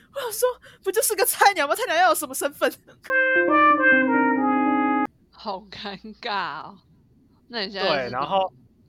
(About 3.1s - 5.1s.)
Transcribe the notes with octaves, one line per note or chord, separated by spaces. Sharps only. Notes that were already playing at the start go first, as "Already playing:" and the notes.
Already playing: D#4 C5
F4
D#4 D5
D4
C5
C4
A#4
D4
C4 G#4
D#4
D4